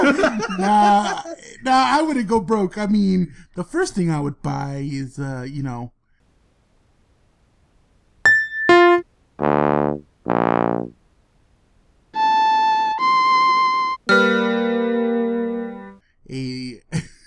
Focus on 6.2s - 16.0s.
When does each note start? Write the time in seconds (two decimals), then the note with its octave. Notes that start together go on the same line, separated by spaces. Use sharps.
8.26 A6
8.69 F4
9.40 D2
10.27 A#1
12.16 A5
13.00 C6
14.09 G3 A#3 B4 F6